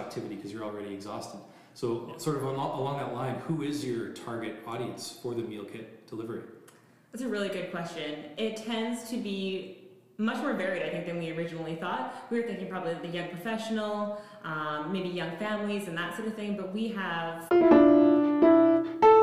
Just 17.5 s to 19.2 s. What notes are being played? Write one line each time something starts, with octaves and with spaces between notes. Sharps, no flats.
F4
E4
D4
E4
A4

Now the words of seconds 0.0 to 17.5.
activity because you're already exhausted. So, sort of along, along that line, who is your target audience for the meal kit delivery? That's a really good question. It tends to be much more varied, I think, than we originally thought. We were thinking probably the young professional, um, maybe young families and that sort of thing, but we have